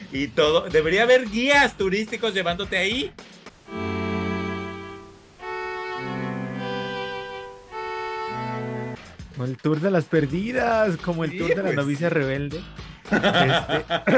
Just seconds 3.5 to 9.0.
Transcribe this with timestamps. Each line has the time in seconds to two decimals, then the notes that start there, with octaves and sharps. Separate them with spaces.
3.68 F#2 F#3 A3 E4 G4
5.41 F#4 A4
5.98 C3 G3 B3
6.55 G4 B4
7.71 F#4 A4
8.29 B2 A3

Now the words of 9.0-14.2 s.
Como el tour de las perdidas, como el Sí, tour de la pues. novicia rebelde. Este,